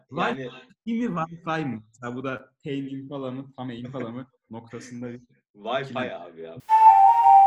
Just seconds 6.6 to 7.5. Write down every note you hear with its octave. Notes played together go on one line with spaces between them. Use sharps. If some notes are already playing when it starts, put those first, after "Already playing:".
A5
G5
A#5
G5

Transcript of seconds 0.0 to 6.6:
yani Wi-Fi mi Wi-Fi mı? Mesela bu da Tame Impala mı, Tame Impala mı noktasında Wi-Fi abi ya.